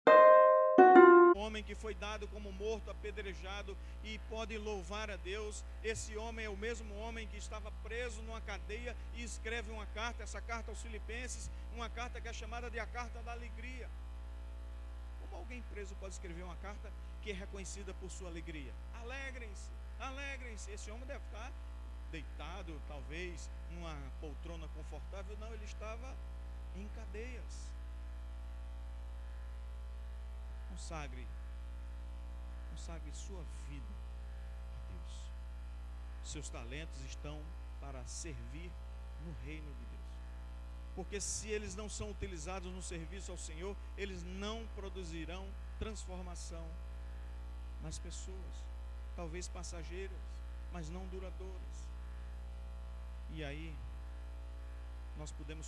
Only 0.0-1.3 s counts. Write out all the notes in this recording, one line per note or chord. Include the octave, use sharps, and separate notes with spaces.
C5 D#5
F#4
F4